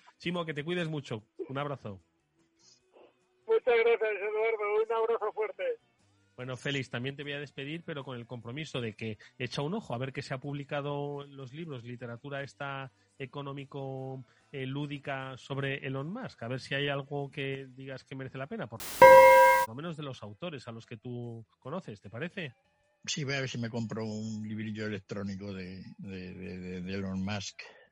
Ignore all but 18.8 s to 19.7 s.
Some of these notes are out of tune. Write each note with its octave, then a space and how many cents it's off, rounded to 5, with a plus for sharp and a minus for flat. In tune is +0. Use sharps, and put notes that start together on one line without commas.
C5 +15 B5 -35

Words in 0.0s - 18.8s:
Chimo, que te cuides mucho. Un abrazo. Muchas gracias, Eduardo. Un abrazo fuerte. Bueno, Félix, también te voy a despedir, pero con el compromiso de que echa un ojo a ver qué se ha publicado en los libros, literatura esta económico eh, lúdica sobre Elon Musk, a ver si hay algo que digas que merece la pena, por